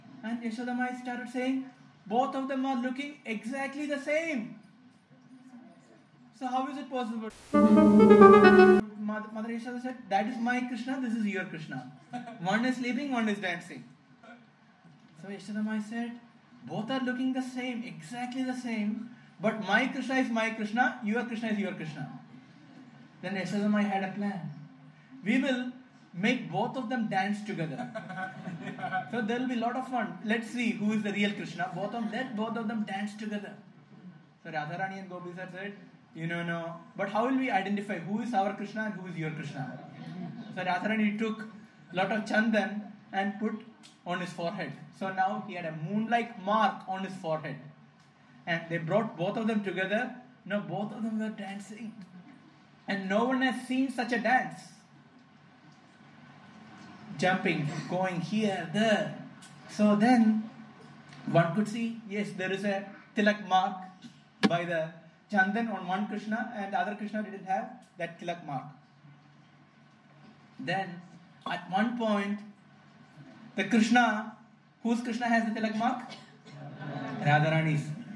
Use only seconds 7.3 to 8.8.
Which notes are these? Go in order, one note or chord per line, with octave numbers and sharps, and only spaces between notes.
G#3 D4
A3
G#3
A3 D#4
G#3
G3 A4
G#4
G3 G4
G#4
G#3 F#4
F#4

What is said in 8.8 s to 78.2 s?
Mother, Yashoda said, that is my Krishna, this is your Krishna. one is sleeping, one is dancing. So Yashodamai said, both are looking the same, exactly the same, but my Krishna is my Krishna, your Krishna is your Krishna. Then Yashodamai had a plan. We will make both of them dance together. so there will be a lot of fun. Let's see who is the real Krishna. Both of them, let both of them dance together. So Radharani and Gopis said, you know, no. But how will we identify who is our Krishna and who is your Krishna? So Radharani took a lot of chandan and put on his forehead. So now he had a moon-like mark on his forehead. And they brought both of them together. Now both of them were dancing. And no one has seen such a dance jumping, going here, there. So then one could see, yes, there is a tilak mark by the chandan on one Krishna, and the other Krishna didn't have that tilak mark. Then at one point, the Krishna, whose Krishna has the tilak mark? Radharani's.